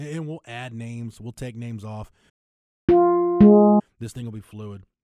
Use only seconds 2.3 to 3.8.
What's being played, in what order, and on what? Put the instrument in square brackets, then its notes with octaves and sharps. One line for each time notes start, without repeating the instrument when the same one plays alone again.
[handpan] F4
G#3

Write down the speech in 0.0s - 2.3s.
And we'll add names. We'll take names off.